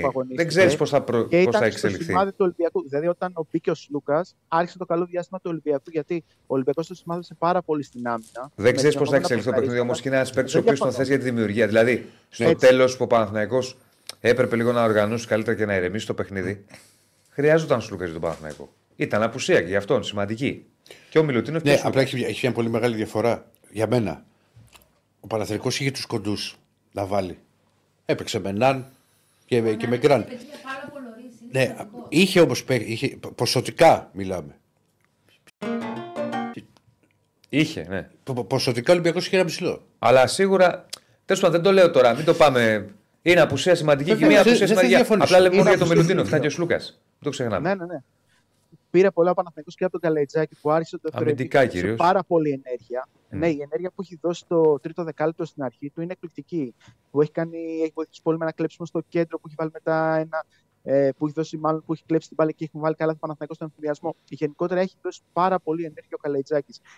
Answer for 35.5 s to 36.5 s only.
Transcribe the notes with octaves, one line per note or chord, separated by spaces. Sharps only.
G#3 A#3
B1 A#2 A3
F4
A#2 D4 C5
A#3 F#4 G5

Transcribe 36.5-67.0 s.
Είχε, ναι. Πο- πο- Ποσοτικά ο Ολυμπιακός είχε ένα ψηλό. Αλλά σίγουρα. Τέλος πάντων, δεν το λέω τώρα, μην το πάμε. Είναι απουσία σημαντική και Βέβαια, μία δεν- απουσία δεν θα σημαντική. διαφωνήσω. Απλά λέμε Είναι μόνο για τον απουσία Μιλουτίνοφ. Ήταν και ο σημαντική. Σλούκα. Δεν το ξεχνάμε. Ναι, ναι, ναι. Πήρε πολλά ο Παναθηναϊκός και από τον Καλετζάκη που άρχισε το δεύτερο Αμυντικά ημίχρονο σε κυρίως. πάρα πολύ ενέργεια. Mm. Ναι, η ενέργεια που έχει δώσει το τρίτο δεκάλεπτο στην αρχή του είναι εκπληκτική. Που έχει, κάνει, έχει βοηθήσει πολύ με ένα κλέψιμο στο κέντρο που έχει βάλει μετά ένα ε, που, έχει δώσει, μάλλον, που έχει κλέψει την μπάλα και έχει βάλει καλά το Παναθηναϊκό στον εμφυλιασμό. Γενικότερα έχει δώσει πάρα πολύ ενέργεια ο Καλαϊτζάκης.